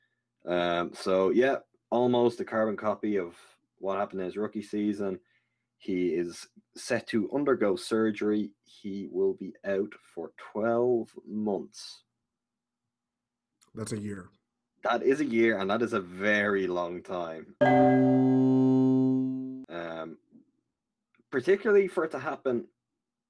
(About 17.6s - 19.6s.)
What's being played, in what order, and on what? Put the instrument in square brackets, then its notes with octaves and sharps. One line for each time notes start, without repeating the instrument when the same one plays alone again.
[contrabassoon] C3 [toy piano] D5 F#5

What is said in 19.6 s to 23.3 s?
Um, particularly for it to happen